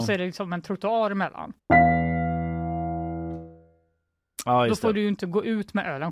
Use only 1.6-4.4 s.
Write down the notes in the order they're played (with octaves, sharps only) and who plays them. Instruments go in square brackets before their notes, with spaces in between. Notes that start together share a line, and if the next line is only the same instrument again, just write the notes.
[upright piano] E2 F5 B6